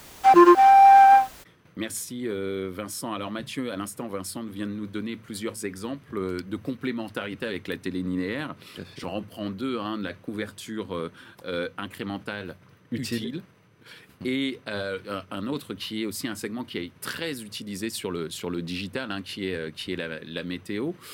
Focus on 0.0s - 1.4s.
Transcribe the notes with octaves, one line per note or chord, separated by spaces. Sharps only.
G5
F4
F4
G5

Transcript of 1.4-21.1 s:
Merci euh, Vincent. Alors Mathieu, à l'instant, Vincent vient de nous donner plusieurs exemples euh, de complémentarité avec la télé linéaire. J'en reprends deux, hein, la couverture euh, incrémentale utile. Et un autre qui est aussi un segment qui est très utilisé sur le, sur le digital, hein, qui est, qui est la, météo.